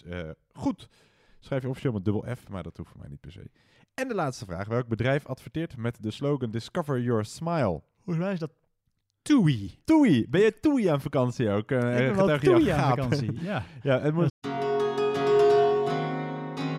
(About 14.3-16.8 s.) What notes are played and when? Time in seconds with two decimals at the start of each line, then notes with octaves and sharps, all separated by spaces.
14.44 C#3 F#3 A#3
14.62 F#4
14.80 G#4
14.98 G#4
15.14 C#3 F#3 A#3 G#4
15.27 F#4
15.39 F4
15.50 F#4
15.86 D#3 F#3 C4
16.57 D#3 F#3 C4 C#4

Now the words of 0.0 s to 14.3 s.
eh, goed. Schrijf je officieel met dubbel F, maar dat hoeft voor mij niet per se. En de laatste vraag. Welk bedrijf adverteert met de slogan Discover Your Smile? Volgens mij is dat Toei. Toei. Ben je Toei aan vakantie ook? Eh, Ik ben wel Toei aan vakantie, ja. ja, en moet